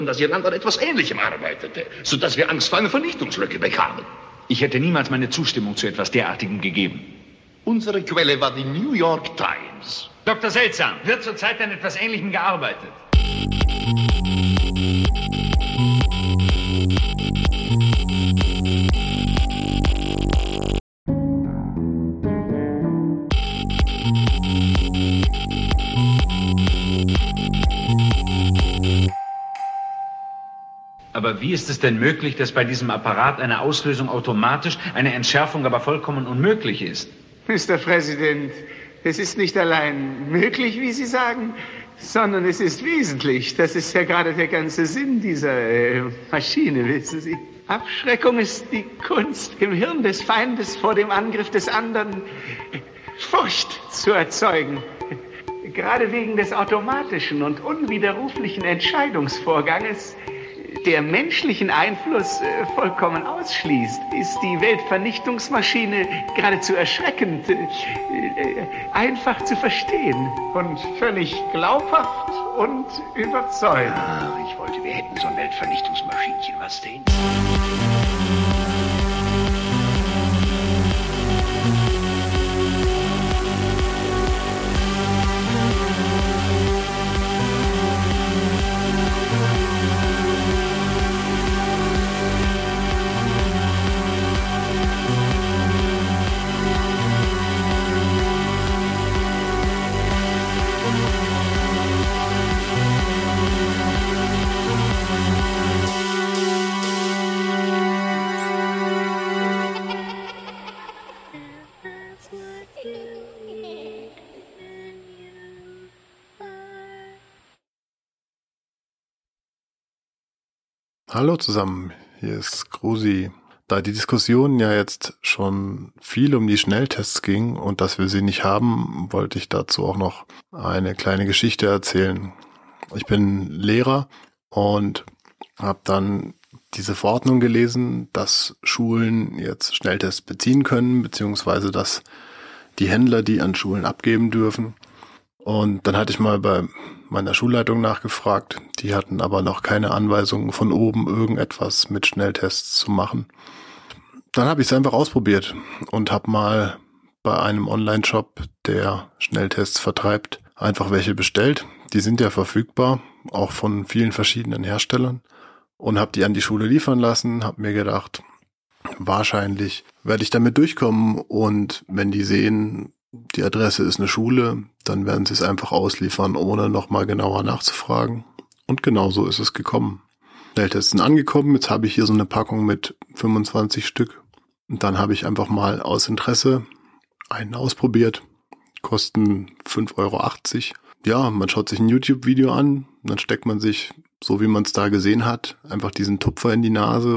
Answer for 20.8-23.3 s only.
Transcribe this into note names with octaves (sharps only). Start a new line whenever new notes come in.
G#1 D#2 C#4
F#1
E2
G#1 G2 G#3
G2 A#2 D3
E3 D4